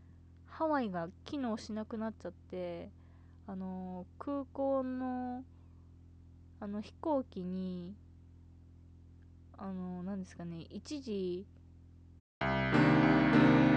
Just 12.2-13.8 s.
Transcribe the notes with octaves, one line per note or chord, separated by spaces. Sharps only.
C2
C3 D#3 A#3 D4
C2
C3 D#3 A#3 D4